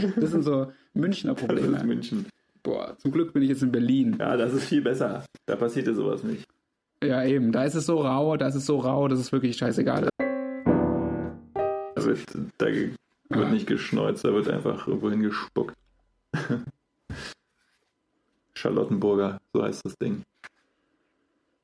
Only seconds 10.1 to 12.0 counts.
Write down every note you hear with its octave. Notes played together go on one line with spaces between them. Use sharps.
C4 C#5 B6
D#1 E2 E3 F#3 B3 D4
G4 D#5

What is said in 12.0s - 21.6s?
ist. wird, da wird nicht geschneuzt, da wird einfach irgendwo hingespuckt. Charlottenburger, so heißt das Ding.